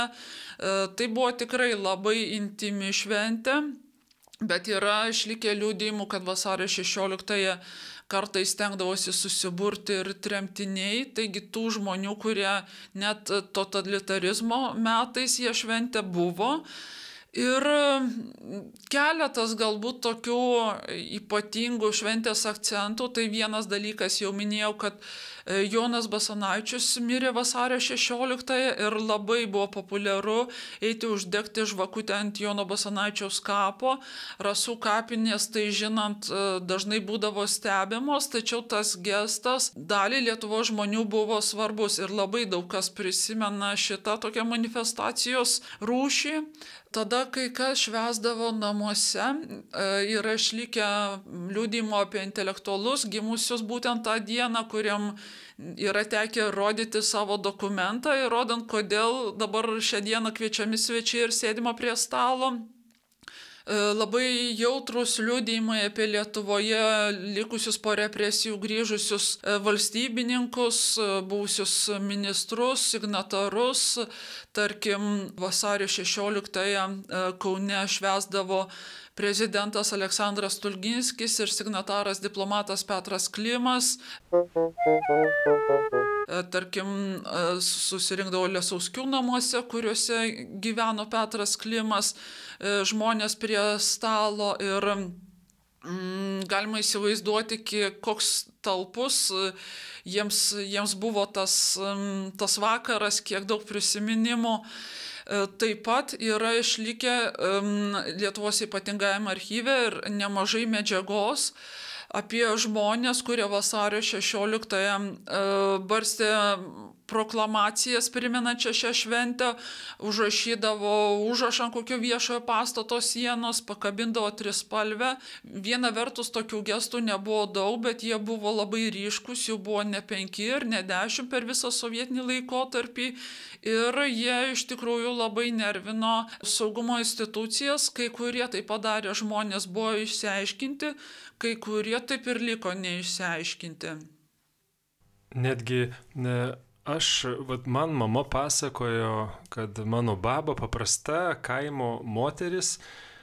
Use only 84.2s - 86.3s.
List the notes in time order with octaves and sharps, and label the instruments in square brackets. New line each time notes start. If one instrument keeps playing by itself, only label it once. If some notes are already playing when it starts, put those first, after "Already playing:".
[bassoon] F3
E3
[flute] F5
[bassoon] D#3
[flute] G#5
[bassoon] D3 [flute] F#5
[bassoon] D#3
[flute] D5
[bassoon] D3 [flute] B4
[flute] A4
[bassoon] C#3
[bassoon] B2 [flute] G#4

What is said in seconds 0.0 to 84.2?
E, tai buvo tikrai labai intimi šventė. Bet yra išlikę liūdėjimų, kad vasario 16-ąją kartais stengdavosi susiburti ir tremtiniai, taigi tų žmonių, kurie net totalitarizmo metais jie šventė buvo. Ir keletas galbūt tokių ypatingų šventės akcentų, tai vienas dalykas, jau minėjau, kad e, Jonas Basanaičius mirė vasario 16 ir labai buvo populiaru eiti uždegti žvakutę ant Jono Basanaičiaus kapo. Rasų kapinės, tai žinant, e, dažnai būdavo stebimos, tačiau tas gestas dalį Lietuvo žmonių buvo svarbus ir labai daug kas prisimena šitą tokią manifestacijos rūšį. Tada, kai kas švesdavo namuose, e, yra išlikę liūdimo apie intelektualus gimusius būtent tą dieną, kuriam yra tekę rodyti savo dokumentą, įrodant, kodėl dabar šią dieną kviečiami svečiai ir sėdimo prie stalo. E, labai jautrus liūdėjimai apie Lietuvoje likusius po represijų grįžusius e, valstybininkus, e, būsius ministrus, signatarus. Tarkim, vasario 16-ąją Kaune švesdavo prezidentas Aleksandras Tulginskis ir signataras diplomatas Petras Klimas,